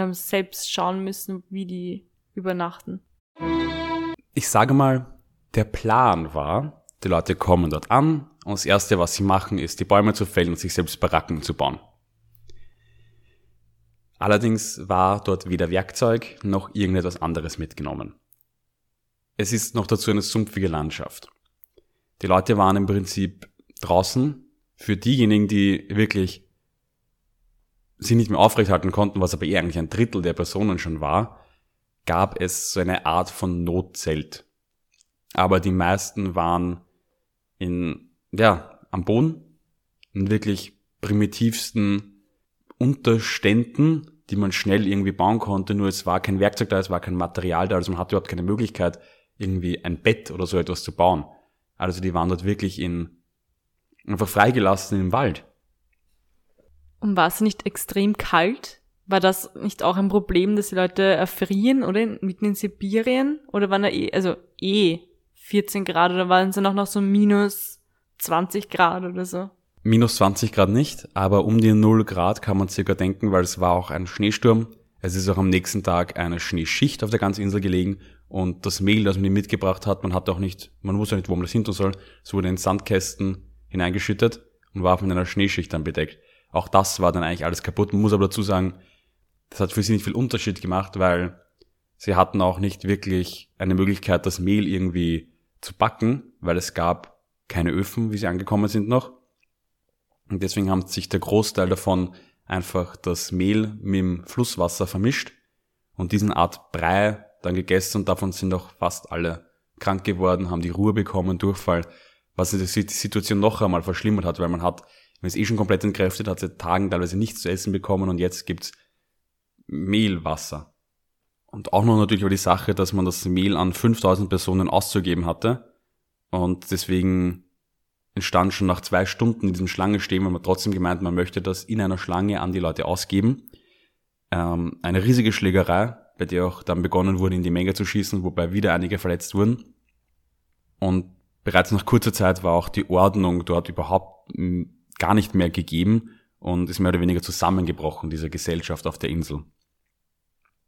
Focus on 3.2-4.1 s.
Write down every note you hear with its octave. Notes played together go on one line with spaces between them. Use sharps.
D2 C3 E3 E4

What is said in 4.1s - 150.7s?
Ich sage mal, der Plan war, die Leute kommen dort an, und das Erste, was sie machen, ist, die Bäume zu fällen und sich selbst Baracken zu bauen. Allerdings war dort weder Werkzeug noch irgendetwas anderes mitgenommen. Es ist noch dazu eine sumpfige Landschaft. Die Leute waren im Prinzip draußen. Für diejenigen, die wirklich sie nicht mehr aufrechthalten konnten, was aber eher eigentlich ein Drittel der Personen schon war, gab es so eine Art von Notzelt. Aber die meisten waren in ja, am Boden, in wirklich primitivsten Unterständen, die man schnell irgendwie bauen konnte, nur es war kein Werkzeug da, es war kein Material da, also man hatte überhaupt keine Möglichkeit, irgendwie ein Bett oder so etwas zu bauen. Also die waren dort wirklich in, einfach freigelassen im Wald. Und war es nicht extrem kalt? War das nicht auch ein Problem, dass die Leute erfrieren, oder? Mitten in Sibirien? Oder waren da eh, also eh 14 Grad oder waren es dann auch noch so minus 20 Grad oder so? Minus 20 Grad nicht, aber um die 0 Grad kann man circa denken, weil es war auch ein Schneesturm. Es ist auch am nächsten Tag eine Schneeschicht auf der ganzen Insel gelegen und das Mehl, das man mitgebracht hat, man hatte auch nicht, man wusste nicht, wo man das hin tun soll. Es wurde in Sandkästen hineingeschüttet und war von einer Schneeschicht dann bedeckt. Auch das war dann eigentlich alles kaputt. Man muss aber dazu sagen, das hat für sie nicht viel Unterschied gemacht, weil sie hatten auch nicht wirklich eine Möglichkeit, das Mehl irgendwie zu backen, weil es gab keine Öfen, wie sie angekommen sind noch. Und deswegen haben sich der Großteil davon einfach das Mehl mit dem Flusswasser vermischt und diesen Art Brei dann gegessen und davon sind auch fast alle krank geworden, haben die Ruhe bekommen, Durchfall, was die Situation noch einmal verschlimmert hat, weil man hat, wenn es eh schon komplett entkräftet hat, seit Tagen teilweise nichts zu essen bekommen und jetzt gibt's Mehlwasser. Und auch noch natürlich war die Sache, dass man das Mehl an 5000 Personen auszugeben hatte. Und deswegen entstand schon nach zwei Stunden in diesem Schlange stehen, weil man trotzdem gemeint, man möchte das in einer Schlange an die Leute ausgeben. Ähm, eine riesige Schlägerei, bei der auch dann begonnen wurde, in die Menge zu schießen, wobei wieder einige verletzt wurden. Und bereits nach kurzer Zeit war auch die Ordnung dort überhaupt gar nicht mehr gegeben und ist mehr oder weniger zusammengebrochen, diese Gesellschaft auf der Insel.